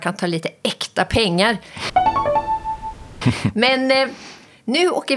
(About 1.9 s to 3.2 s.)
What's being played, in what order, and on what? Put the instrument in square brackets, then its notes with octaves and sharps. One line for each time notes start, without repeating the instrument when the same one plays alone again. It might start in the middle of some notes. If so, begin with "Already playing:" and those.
[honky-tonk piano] F#5
A5
C#6
D5
A5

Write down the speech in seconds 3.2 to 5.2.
Men eh, nu åker